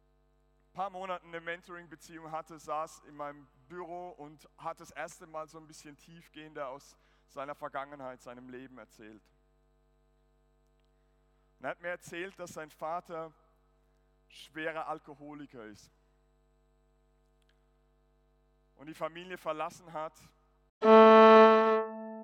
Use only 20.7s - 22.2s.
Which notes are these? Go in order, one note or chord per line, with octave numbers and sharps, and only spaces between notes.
A3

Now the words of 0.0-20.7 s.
paar Monaten eine Mentoring-Beziehung hatte, saß in meinem Büro und hat das erste Mal so ein bisschen tiefgehender aus seiner Vergangenheit, seinem Leben erzählt. Und er hat mir erzählt, dass sein Vater schwerer Alkoholiker ist. und die Familie verlassen hat,